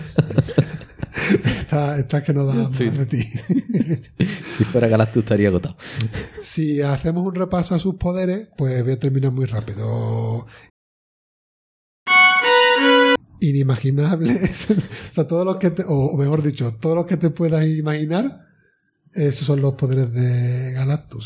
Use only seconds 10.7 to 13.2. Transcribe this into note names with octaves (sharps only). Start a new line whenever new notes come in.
F#5 C#6
B4 A#5
C#4 B4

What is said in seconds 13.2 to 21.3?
Inimaginables. o sea, todos los que te, o, o mejor dicho, todos los que te puedas imaginar, esos son los poderes de Galactus.